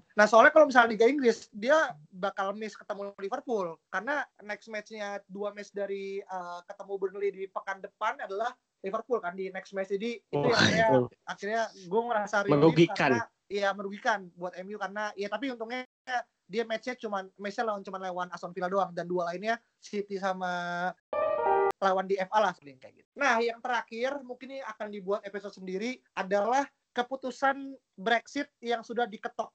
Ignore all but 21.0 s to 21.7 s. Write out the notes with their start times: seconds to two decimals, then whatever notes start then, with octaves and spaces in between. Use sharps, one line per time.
21.13 D5
21.22 D#5
21.38 A#4
21.46 G4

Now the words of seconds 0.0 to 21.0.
Nah soalnya kalau misalnya Liga Inggris dia bakal miss ketemu Liverpool karena next matchnya dua match dari eh, ketemu Burnley di pekan depan adalah Liverpool kan di next match jadi itu Oh, yang akhirnya, betul. akhirnya gue ngerasa relief Merugikan. karena iya merugikan buat MU karena ya tapi untungnya dia matchnya cuma matchnya lawan cuma lawan Aston Villa doang dan dua lainnya City sama